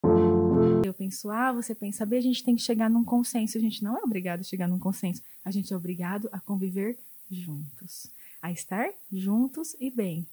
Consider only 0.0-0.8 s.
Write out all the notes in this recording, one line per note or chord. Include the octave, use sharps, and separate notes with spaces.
F#2 D3 F3 A3
C3 F3 A3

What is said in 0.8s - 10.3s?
Eu penso A, você pensa B, a gente tem que chegar num consenso. A gente não é obrigado a chegar num consenso. A gente é obrigado a conviver juntos. A estar juntos e bem.